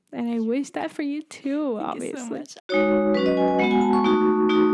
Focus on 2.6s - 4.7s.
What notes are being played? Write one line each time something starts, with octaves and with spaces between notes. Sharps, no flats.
G#3 D#4 F#4 C#5
F#3 C#4 F#4 B4
D#5
G#5
G#5
G#3 B3 F#4 F#5
G#5
A5
C#6
A3 D#4 F#4
A3 D#4 F#4